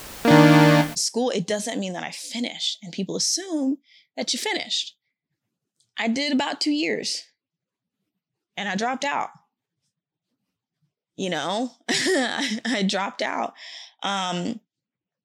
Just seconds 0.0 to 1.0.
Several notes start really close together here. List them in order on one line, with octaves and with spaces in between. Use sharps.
A#3 D4 D#3